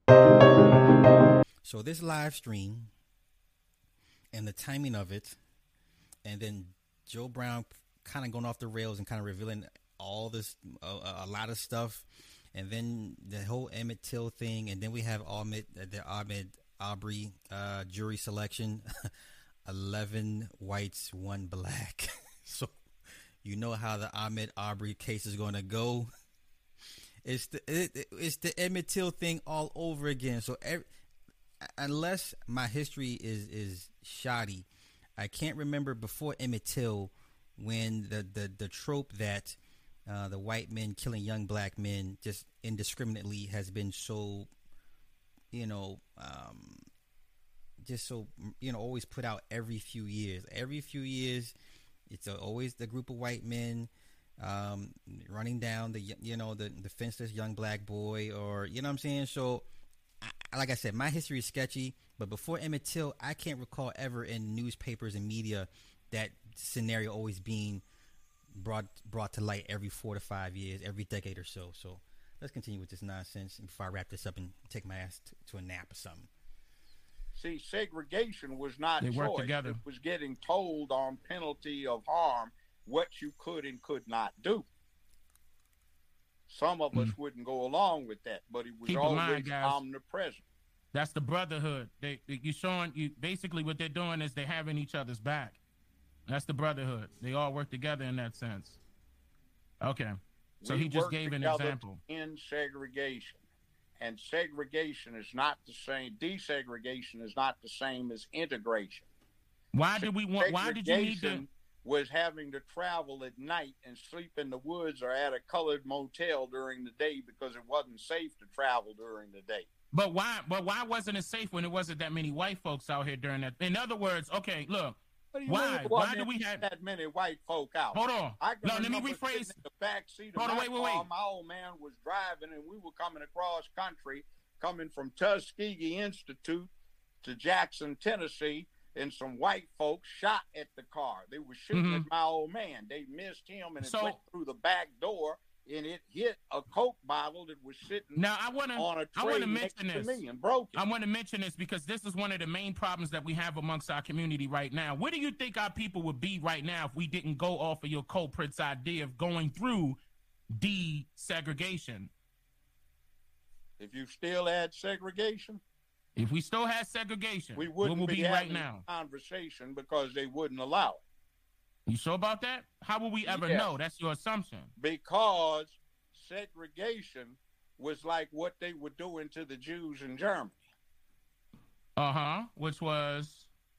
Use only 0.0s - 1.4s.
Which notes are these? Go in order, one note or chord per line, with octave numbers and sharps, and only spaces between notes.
C3 C5 D#5
D#3 G#3
C3 C#5
D#3 G#3
C3
D#3 G#3 C4
C3 C5 D#5
D#3 G#3 C4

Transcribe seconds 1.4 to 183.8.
So this live stream and the timing of it, and then Joe Brown kind of going off the rails and kind of revealing all this, a, lot of stuff, and then the whole Emmett Till thing, and then we have Ahmaud, uh, the Ahmaud Arbery uh, jury selection, eleven whites, one black. so you know how the Ahmaud Arbery case is going to go. It's the it, it's the Emmett Till thing all over again. So every, unless my history is is shoddy, I can't remember before Emmett Till when the the the trope that uh, the white men killing young black men just indiscriminately has been so, you know, um, just so you know, always put out every few years. Every few years, it's always the group of white men um, running down the you know the the fenceless young black boy, or you know what I'm saying. So, I, like I said, my history is sketchy, but before Emmett Till, I can't recall ever in newspapers and media that scenario always being brought brought to light every four to five years, every decade or so. So let's continue with this nonsense before I wrap this up and take my ass to, to a nap or something. See, segregation was not They choice. together. It was getting told on penalty of harm what you could and could not do. Some of us hmm. wouldn't go along with that, but it was. Keep always mind, omnipresent. That's the brotherhood. They, they you showing you basically what they're doing is they're having each other's back. That's the brotherhood. They all work together in that sense. Okay. So We he just gave an example. in segregation, and segregation is not the same. Desegregation is not the same as integration. Why did we want why did you need to Was having to travel at night and sleep in the woods or at a colored motel during the day because it wasn't safe to travel during the day. But why but why wasn't it safe when there wasn't that many white folks out here during that? In other words, okay, look, What do you Why? Why do we have- that many white folk out? hold on. I No, let me rephrase. the back seat of Hold on, wait, wait, wait. My old man was driving, and we were coming across country, coming from Tuskegee Institute to Jackson, Tennessee, and some white folks shot at the car. They were shooting Mhm. at my old man. They missed him, and it So- went through the back door, and it hit a Coke bottle that was sitting Now I wanna on a I tray wanna next mention to this. me and broke it. I want to mention this because this is one of the main problems that we have amongst our community right now. Where do you think our people would be right now if we didn't go off of your culprit's idea of going through desegregation? if you still had segregation, If we still had segregation, we wouldn't would be, be right having now? conversation because they wouldn't allow it. You sure about that? How will we ever know? That's your assumption. because segregation was like what they were doing to the Jews in Germany. Uh huh. Which was